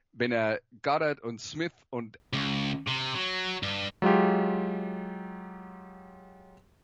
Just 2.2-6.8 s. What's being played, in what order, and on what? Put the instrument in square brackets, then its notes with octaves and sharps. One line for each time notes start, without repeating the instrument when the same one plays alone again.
[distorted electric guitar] C#2
C3
F#3
G2
[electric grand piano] F#3 G#3 F4 G4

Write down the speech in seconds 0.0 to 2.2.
wenn er Goddard und Smith und